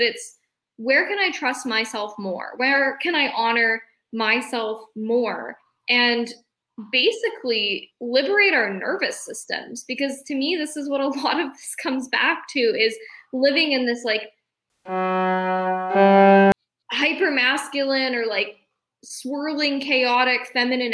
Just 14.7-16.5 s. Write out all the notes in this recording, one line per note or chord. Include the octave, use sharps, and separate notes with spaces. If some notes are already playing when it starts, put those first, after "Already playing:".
F#3
G3